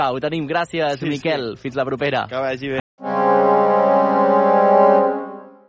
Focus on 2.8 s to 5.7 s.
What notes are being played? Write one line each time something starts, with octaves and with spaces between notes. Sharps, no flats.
C#3 G3 G#3 C4 C#4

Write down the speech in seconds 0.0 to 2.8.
Va, ho tenim, gràcies, Sí, Miquel. Fins la propera. Que vagi bé.